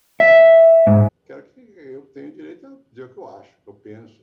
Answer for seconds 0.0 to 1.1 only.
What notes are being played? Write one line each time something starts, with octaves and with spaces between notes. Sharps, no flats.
E5
G#2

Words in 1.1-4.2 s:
quero que eu tenha direito a dizer o que eu acho, o que eu penso